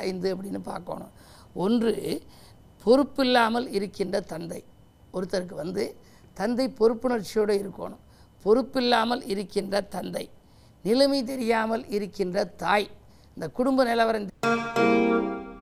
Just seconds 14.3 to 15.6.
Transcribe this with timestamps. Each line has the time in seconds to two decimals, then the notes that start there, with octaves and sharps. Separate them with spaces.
14.43 A#3
14.76 G3 A#3 C4 E4 G#4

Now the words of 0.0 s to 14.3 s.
ஐந்து அப்படின்னு பார்க்கணும். ஒன்று பொறுப்பில்லாமல் இருக்கின்ற தந்தை. ஒருத்தருக்கு வந்து தந்தை பொறுப்புணர்ச்சியோடு இருக்கணும். பொறுப்பில்லாமல் இருக்கின்ற தந்தை. நிலைமை தெரியாமல் இருக்கின்ற தாய். இந்த குடும்ப நிலவரம்